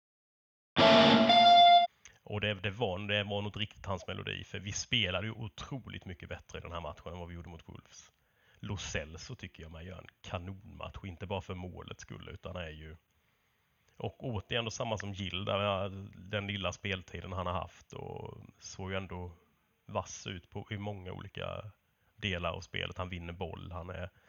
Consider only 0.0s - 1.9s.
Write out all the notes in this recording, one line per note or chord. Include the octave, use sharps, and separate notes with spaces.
A2 A#3 C#4 A#4 E5 A5
F5